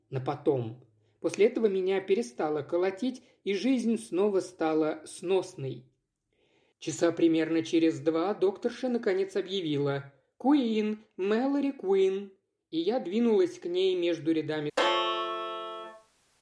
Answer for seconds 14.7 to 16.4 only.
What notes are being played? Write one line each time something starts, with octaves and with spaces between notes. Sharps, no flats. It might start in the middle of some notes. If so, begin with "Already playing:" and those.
F3 A3 C#5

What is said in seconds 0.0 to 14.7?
на потом. После этого меня перестало колотить, и жизнь снова стала сносной. Часа примерно через два докторша наконец объявила «Куин, Мэлори Куин», и я двинулась к ней между рядами